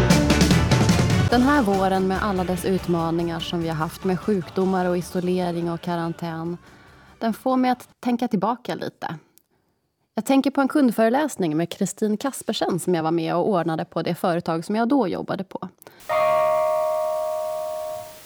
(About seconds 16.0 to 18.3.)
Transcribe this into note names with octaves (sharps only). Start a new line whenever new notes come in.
D#5 F5 A#5 C#6 D6 C7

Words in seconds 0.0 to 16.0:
Den här våren med alla dess utmaningar som vi har haft med sjukdomar och isolering och karantän, den får mig att tänka tillbaka lite jag tänker på en kundföreläsning med Kristin Kaspersen som jag var med och ordnade på det företag som jag då jobbade på.